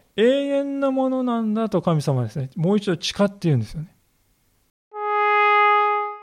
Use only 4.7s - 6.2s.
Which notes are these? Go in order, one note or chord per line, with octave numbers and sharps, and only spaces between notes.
G#4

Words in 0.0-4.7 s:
永遠なものなんだと神様はですね、もう一度誓って言うんですよね。